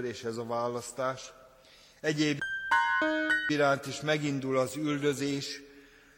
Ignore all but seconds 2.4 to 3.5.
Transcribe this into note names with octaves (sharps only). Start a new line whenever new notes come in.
G6
A#5 C6 F#6 G#6
D#4
F#6 A#6